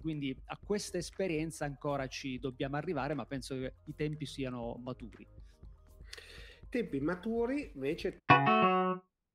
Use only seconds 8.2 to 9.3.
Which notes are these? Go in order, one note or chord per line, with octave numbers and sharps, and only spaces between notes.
C#3 F#4 B4
A3 F#4
F#3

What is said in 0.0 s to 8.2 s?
Quindi a questa esperienza ancora ci dobbiamo arrivare, ma penso che i tempi siano maturi. Tempi maturi, invece